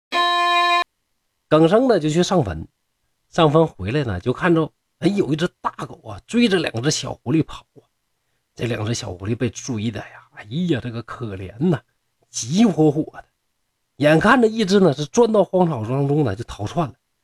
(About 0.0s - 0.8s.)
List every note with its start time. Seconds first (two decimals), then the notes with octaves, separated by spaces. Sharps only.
0.12 F4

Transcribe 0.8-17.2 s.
耿生呢就去上坟。上坟回来呢，就看着哎，有一只大狗啊，追着两只小狐狸跑啊。这两只小狐狸被追的呀，哎呀，这个可怜呐，急火火的。眼看着一只呢是钻到荒草当中呢就逃窜了，